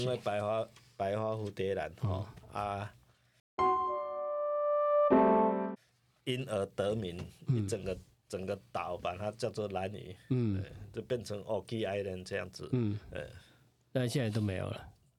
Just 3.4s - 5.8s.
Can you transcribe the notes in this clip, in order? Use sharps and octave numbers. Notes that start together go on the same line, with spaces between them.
F#4 C6
D5
G3 A3 C4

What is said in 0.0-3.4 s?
是因为。白花白花蝴蝶兰哦啊，